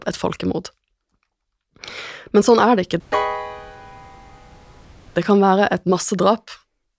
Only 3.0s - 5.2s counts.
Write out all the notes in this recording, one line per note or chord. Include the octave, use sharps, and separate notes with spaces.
G#4 B4 D#5 G5 B5 C#6